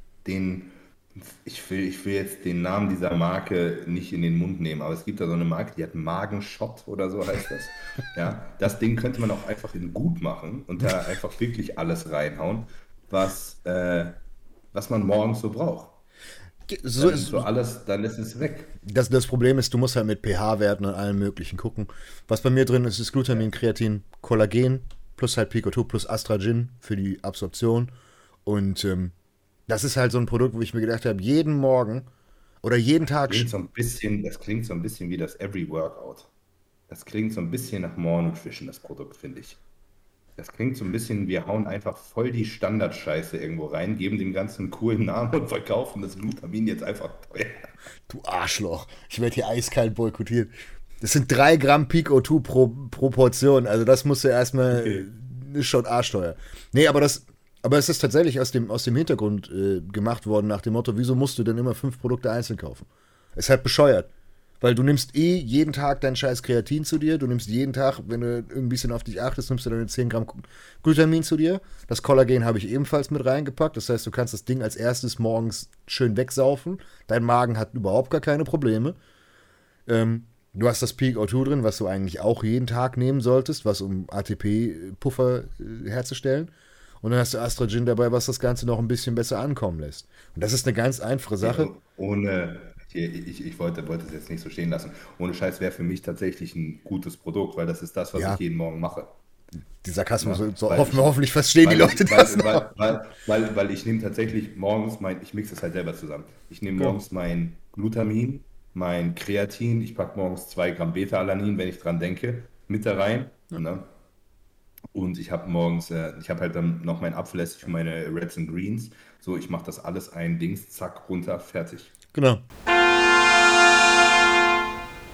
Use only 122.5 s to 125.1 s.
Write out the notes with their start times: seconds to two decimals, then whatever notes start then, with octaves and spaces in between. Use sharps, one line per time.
122.67 A3 B3 F4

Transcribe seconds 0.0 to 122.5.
den, ich will, ich will jetzt den Namen dieser Marke nicht in den Mund nehmen, aber es gibt da so eine Marke, die hat Magenshot oder so heißt das. ja, das Ding könnte man auch einfach in gut machen und da einfach wirklich alles reinhauen, was, äh, was man morgens so braucht. So ist so alles, dann ist es weg. Das, das Problem ist, du musst halt mit pH-Werten und allem möglichen gucken. Was bei mir drin ist, ist Glutamin, Kreatin, Kollagen, plus halt Pico2, plus Astragin für die Absorption. Und ähm, das ist halt so ein Produkt, wo ich mir gedacht habe, jeden Morgen oder jeden Tag. Das klingt so ein bisschen, das klingt so ein bisschen wie das Every Workout. Das klingt so ein bisschen nach Nutrition, das Produkt, finde ich. Das klingt so ein bisschen, wir hauen einfach voll die Standardscheiße irgendwo rein, geben dem Ganzen einen coolen Namen und verkaufen das Glutamin jetzt einfach teuer. Du Arschloch. Ich werde hier eiskalt boykottiert. Das sind drei Gramm Peak O2 pro, pro Portion. Also das musst du erstmal. Okay. Ist schon arschteuer. Nee, aber das. Aber es ist tatsächlich aus dem, aus dem Hintergrund äh, gemacht worden, nach dem Motto, wieso musst du denn immer fünf Produkte einzeln kaufen? ist halt bescheuert. Weil du nimmst eh jeden Tag dein scheiß Kreatin zu dir. Du nimmst jeden Tag, wenn du ein bisschen auf dich achtest, nimmst du deine 10 Gramm Glutamin zu dir. Das Kollagen habe ich ebenfalls mit reingepackt. Das heißt, du kannst das Ding als erstes morgens schön wegsaufen. Dein Magen hat überhaupt gar keine Probleme. Ähm, du hast das Peak O2 drin, was du eigentlich auch jeden Tag nehmen solltest, was um ATP-Puffer äh, herzustellen. Und dann hast du Astrogin dabei, was das Ganze noch ein bisschen besser ankommen lässt. Und das ist eine ganz einfache Sache. Ohne, ich, ich wollte, wollte es jetzt nicht so stehen lassen. Ohne Scheiß wäre für mich tatsächlich ein gutes Produkt, weil das ist das, was ja. ich jeden Morgen mache. Die Sarkasmus, ja, so hoffen, ich, hoffentlich verstehen die Leute weil, das. Weil, weil, weil, weil, ich nehme tatsächlich morgens mein, ich mixe das halt selber zusammen. Ich nehme morgens mein Glutamin, mein Kreatin, ich packe morgens zwei Gramm Beta-Alanin, wenn ich dran denke, mit da rein. Ja. Ne? Und ich habe morgens, äh, ich habe halt dann noch mein Apfelessig für meine Reds and Greens. So, ich mache das alles ein Dings, zack, runter, fertig. Genau.